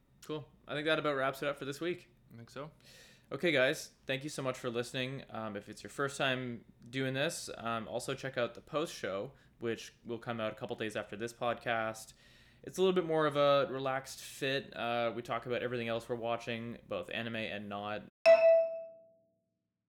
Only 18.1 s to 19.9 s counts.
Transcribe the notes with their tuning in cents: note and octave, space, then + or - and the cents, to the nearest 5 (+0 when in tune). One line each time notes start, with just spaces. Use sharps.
E5 -5